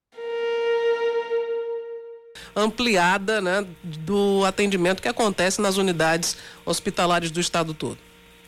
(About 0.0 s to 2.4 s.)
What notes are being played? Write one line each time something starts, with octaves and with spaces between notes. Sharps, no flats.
A#4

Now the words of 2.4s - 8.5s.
ampliada né, do atendimento que acontece nas unidades hospitalares do estado todo?